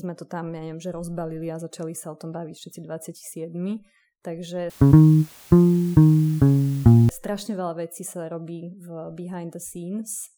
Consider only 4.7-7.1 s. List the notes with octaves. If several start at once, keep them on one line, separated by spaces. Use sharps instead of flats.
C#3
D#3
F3
D#3
C#3
A#2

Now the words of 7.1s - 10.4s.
strašne veľa vecí sa robí v behind the scenes